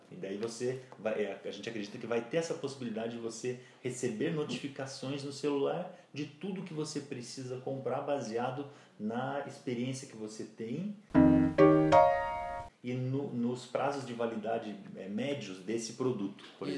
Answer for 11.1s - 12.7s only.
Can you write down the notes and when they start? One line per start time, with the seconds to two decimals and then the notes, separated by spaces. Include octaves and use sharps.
11.14 F2 D#3
11.58 D#3 G4 C#5
11.92 C#5 D#5 F5 A#5